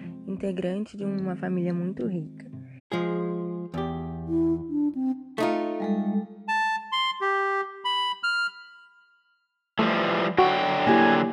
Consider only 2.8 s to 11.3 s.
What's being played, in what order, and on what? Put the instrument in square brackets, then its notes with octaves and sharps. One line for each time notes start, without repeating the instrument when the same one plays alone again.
[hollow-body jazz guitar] F3 G#3 G#4
E2 G4
[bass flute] E4
D4
C4
[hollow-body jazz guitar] A3 D#4 F4
[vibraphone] G3 G#3 A4
[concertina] A5
C6
G4
B5
F6
[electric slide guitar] E3 F3 G3 [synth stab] A3
[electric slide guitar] D3 F#3 G5 [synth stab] F#4
[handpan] A#3 E4 G4 [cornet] G#5